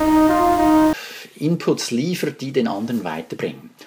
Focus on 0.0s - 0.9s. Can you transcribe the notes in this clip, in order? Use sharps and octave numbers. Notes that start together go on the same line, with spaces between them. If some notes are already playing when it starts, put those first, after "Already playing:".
Already playing: D#4
F4
D#4